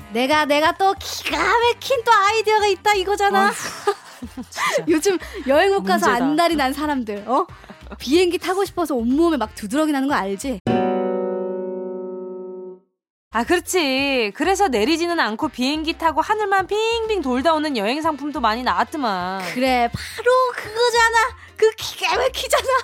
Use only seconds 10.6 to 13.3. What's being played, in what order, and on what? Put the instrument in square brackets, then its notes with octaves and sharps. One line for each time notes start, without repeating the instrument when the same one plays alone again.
[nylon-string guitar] F#3 G3 B3